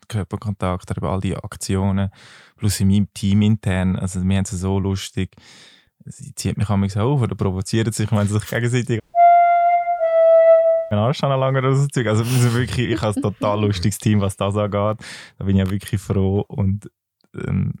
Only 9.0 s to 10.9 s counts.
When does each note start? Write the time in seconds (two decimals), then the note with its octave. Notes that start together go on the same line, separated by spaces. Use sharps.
9.15 F5
10.00 E5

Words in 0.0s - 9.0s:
Körperkontakt, aber all die Aktionen, plus in meinem Team intern, also wir haben es so lustig. Sie zieht mich manchmal auf oder provoziert sich, wenn sie sich gegenseitig